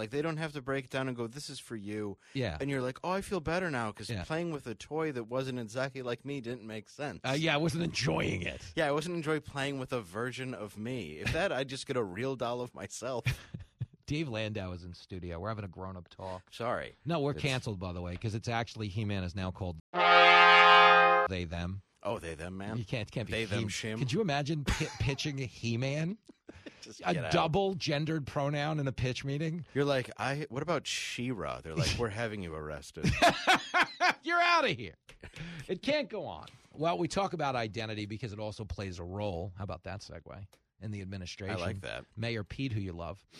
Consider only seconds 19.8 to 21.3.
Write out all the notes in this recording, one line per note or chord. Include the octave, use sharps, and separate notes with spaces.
F3 F4 G#4 C5 D#5 G5